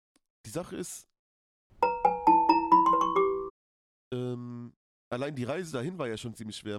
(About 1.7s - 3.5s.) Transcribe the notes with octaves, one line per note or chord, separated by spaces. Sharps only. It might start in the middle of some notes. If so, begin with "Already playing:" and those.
B4 A#5
B4 G#5
E4 A5
E4 A#5
E4 B5
C6
B4
C#6
G4 D6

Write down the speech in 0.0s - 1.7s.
die Sache ist,